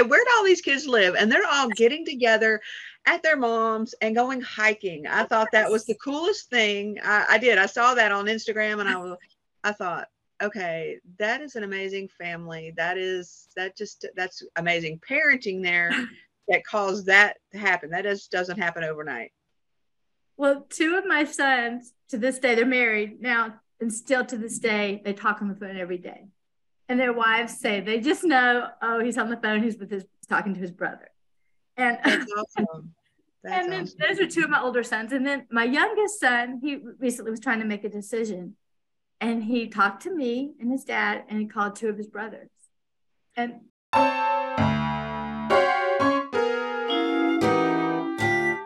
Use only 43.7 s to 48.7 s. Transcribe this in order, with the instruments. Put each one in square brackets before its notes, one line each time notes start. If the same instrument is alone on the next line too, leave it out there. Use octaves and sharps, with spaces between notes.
[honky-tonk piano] C4 C#5 A5
D2
F#4 G4 C#5 F5 F#5 C6
C#4 C6 C#6
[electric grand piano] B3 G#4 A#4
[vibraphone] C#4 E4 F#4 [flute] F5
[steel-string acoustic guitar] E3 B3 A#4 [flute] D#4 [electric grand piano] G4
[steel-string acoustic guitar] D2 F4 G5 [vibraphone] A5 [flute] B6